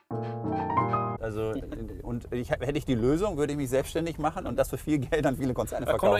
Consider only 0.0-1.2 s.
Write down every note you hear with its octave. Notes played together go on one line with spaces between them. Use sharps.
A#2 A3
F#2 D#3 A3
G5
A5
A#5
A#2 G3 C6
D#6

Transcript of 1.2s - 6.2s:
Also, und ich, hätte ich die Lösung, würde ich mich selbstständig machen und das für viel Geld an viele Konzerne Da kommt verkaufen.